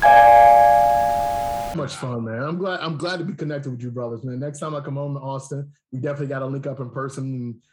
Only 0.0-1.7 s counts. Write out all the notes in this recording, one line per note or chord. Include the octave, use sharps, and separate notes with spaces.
D5 F5 G#5 G#6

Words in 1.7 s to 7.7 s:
much fun, man. I'm glad I'm glad to be connected with you, brothers, man. Next time I come home to Austin, we definitely got to link up in person